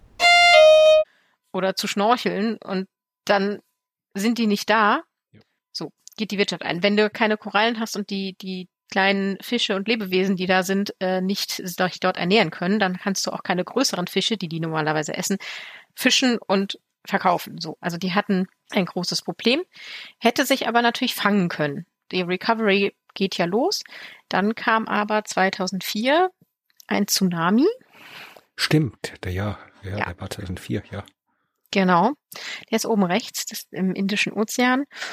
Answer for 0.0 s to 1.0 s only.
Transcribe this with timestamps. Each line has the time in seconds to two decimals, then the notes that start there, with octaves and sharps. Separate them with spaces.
0.20 F5
0.53 D#5